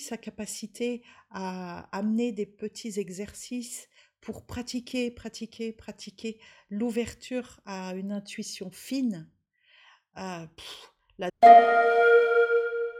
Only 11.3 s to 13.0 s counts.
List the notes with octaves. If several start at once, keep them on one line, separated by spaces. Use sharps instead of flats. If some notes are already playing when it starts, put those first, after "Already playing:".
A#4 D#5 F5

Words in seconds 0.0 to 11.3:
sa capacité à amener des petits exercices pour pratiquer, pratiquer, pratiquer l'ouverture à une intuition fine. Euh, la